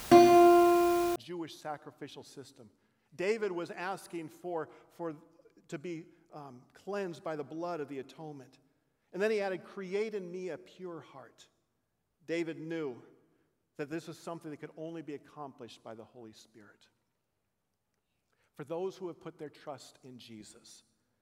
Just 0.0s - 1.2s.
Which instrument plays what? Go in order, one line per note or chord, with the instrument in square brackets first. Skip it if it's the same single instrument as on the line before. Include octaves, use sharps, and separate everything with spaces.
[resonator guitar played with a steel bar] F4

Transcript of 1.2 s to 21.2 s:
Jewish sacrificial system. David was asking for, for to be um, cleansed by the blood of the atonement. And then he added, Create in me a pure heart. David knew that this was something that could only be accomplished by the Holy Spirit. For those who have put their trust in Jesus,